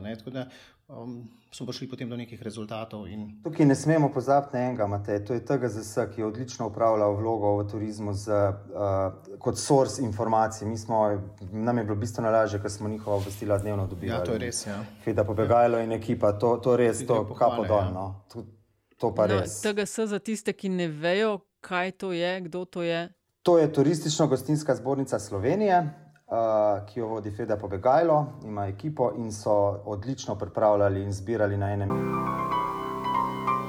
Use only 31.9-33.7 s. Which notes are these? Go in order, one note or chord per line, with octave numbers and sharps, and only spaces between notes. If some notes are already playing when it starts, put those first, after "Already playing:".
Already playing: C2 C3 E3 G3 C6 D6
D6
C#6
C6
B5 C#6
B5
A#5 C6
C6 D6